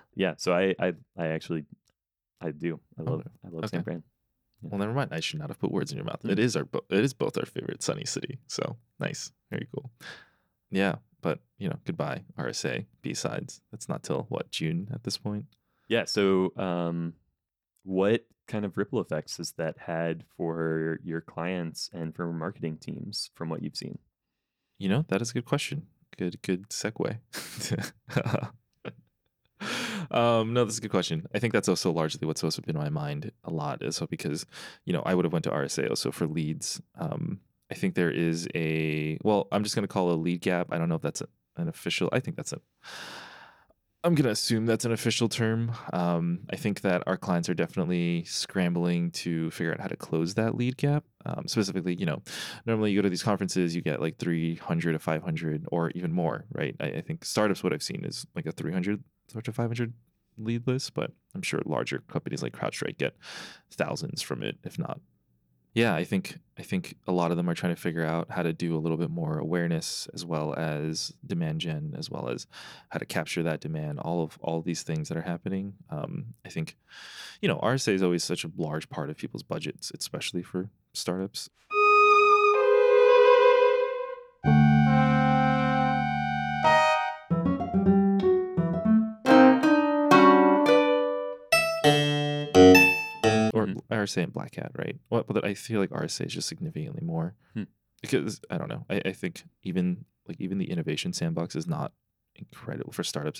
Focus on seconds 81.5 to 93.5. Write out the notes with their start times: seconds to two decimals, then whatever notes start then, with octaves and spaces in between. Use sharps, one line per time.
81.74 G#4 D#6
82.58 B4 C5
84.44 D2 D3 A3 F#5 G5
84.87 C4
86.64 D#5 A#5
87.30 E3
87.45 C#4
87.60 F5
87.74 G3
87.86 G3
88.23 F#4
88.57 E3
88.73 E5
88.85 A3
89.26 C3 A#3 C4 D#4
89.63 D4 D#4
90.11 G3 C#4 F#4
90.66 B4 D5
91.53 E5
91.84 D3
92.55 F#2
92.75 A5
93.24 A2